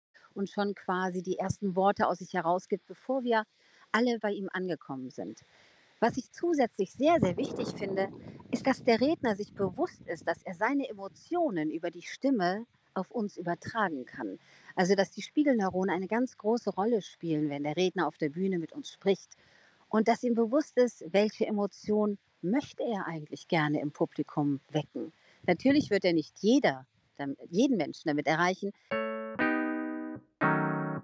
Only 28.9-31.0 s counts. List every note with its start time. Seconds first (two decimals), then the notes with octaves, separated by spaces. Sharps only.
28.91 A3 C#5
29.39 B3 D#4 G4
30.41 D#3 F#3 A3 C#4 D#4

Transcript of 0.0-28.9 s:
und schon quasi die ersten Worte aus sich herausgibt, bevor wir alle bei ihm angekommen sind. Was ich zusätzlich sehr, sehr wichtig finde, ist, dass der Redner sich bewusst ist, dass er seine Emotionen über die Stimme auf uns übertragen kann. Also dass die Spiegelneuronen eine ganz große Rolle spielen, wenn der Redner auf der Bühne mit uns spricht. Und dass ihm bewusst ist, welche Emotion möchte er eigentlich gerne im Publikum wecken. Natürlich wird er nicht jeder, jeden Menschen damit erreichen,